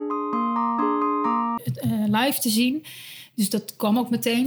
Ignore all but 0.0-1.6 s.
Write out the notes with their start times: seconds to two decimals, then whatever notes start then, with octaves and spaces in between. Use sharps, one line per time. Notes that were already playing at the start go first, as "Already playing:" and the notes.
Already playing: D4 G#4
0.10 C6 D#6
0.33 A#3 C6 D#6
0.56 A#5 D6
0.79 D4 C6 D#6
0.82 G#4
1.02 C6 D#6
1.24 A#3 A#5 D6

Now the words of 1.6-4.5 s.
eh, live te zien. Dus dat kwam ook meteen.